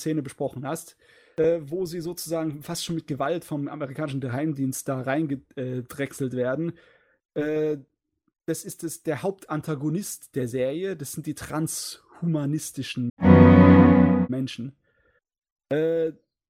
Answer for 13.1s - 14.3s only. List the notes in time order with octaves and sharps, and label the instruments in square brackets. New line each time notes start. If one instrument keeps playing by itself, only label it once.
[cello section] F#2 D#3 F3 F#3 B3 C#4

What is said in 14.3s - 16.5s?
Menschen. Äh,